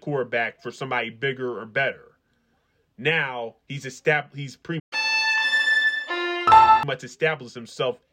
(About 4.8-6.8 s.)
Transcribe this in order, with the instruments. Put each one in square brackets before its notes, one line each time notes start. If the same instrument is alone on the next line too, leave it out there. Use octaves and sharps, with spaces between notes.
[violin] A5
A6
F4
[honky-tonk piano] A5 E6